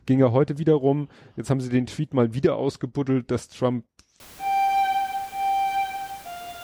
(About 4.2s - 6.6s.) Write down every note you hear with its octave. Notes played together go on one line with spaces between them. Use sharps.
G5
G5
F5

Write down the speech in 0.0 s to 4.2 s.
Ging ja heute wieder rum. Jetzt haben sie den Tweet mal wieder ausgebuddelt, dass Trump